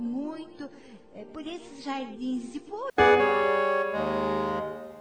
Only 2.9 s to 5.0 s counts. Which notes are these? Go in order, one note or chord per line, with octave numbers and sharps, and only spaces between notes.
B3 G#4 D5 F#5
G3 C#5
D#2 G#3